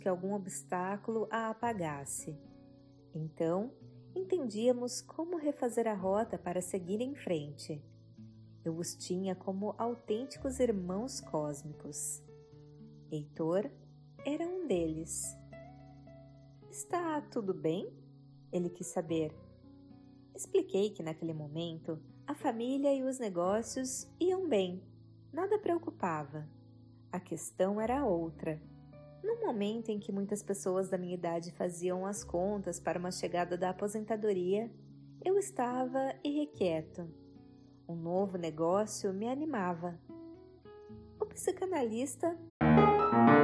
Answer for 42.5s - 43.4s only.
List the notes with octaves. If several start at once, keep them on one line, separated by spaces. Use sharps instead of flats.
D#2
G#4
E6
A#2
D3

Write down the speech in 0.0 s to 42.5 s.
que algum obstáculo a apagasse. Então, entendíamos como refazer a rota para seguir em frente. Eu os tinha como autênticos irmãos cósmicos. Heitor era um deles. Está tudo bem? Ele quis saber. Expliquei que naquele momento a família e os negócios iam bem, nada preocupava. A questão era outra. No momento em que muitas pessoas da minha idade faziam as contas para uma chegada da aposentadoria, eu estava irrequieto. Um novo negócio me animava. O psicanalista